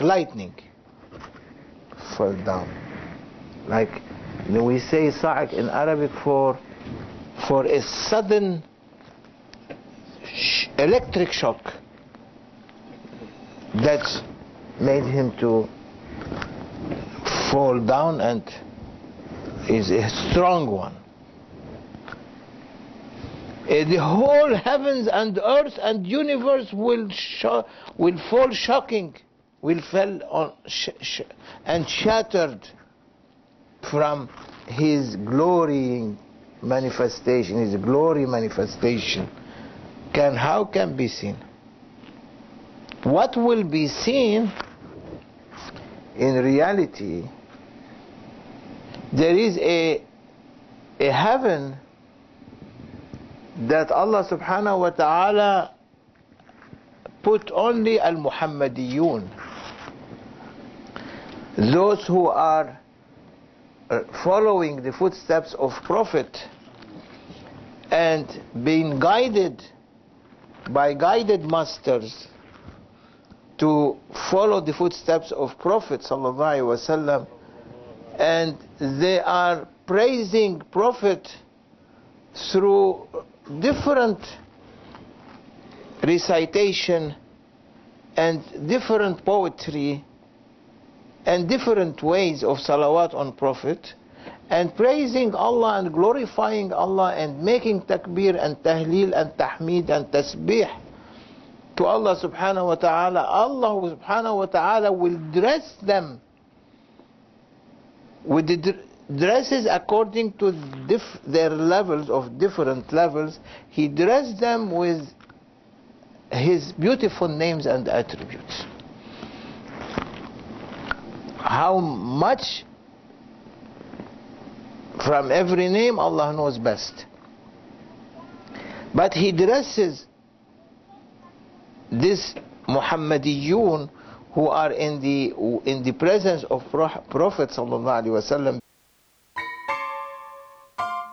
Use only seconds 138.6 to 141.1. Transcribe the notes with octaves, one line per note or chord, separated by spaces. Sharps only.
B5 A#6 C#7
C#5 A5 C6 D6 C7 C#7
F5 C6 D6